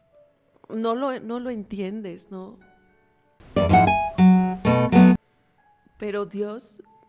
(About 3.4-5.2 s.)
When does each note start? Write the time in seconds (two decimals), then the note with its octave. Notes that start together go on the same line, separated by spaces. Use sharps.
3.56 E2 G#2 D5
3.69 G#2 F3 E4 F#5
3.87 G#5
4.18 F#3
4.65 B2 A3
4.92 F#3 A3 B3